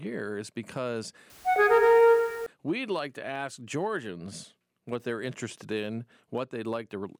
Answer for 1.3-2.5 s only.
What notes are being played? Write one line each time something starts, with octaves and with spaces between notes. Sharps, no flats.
F#5
G#4
A#4
A#4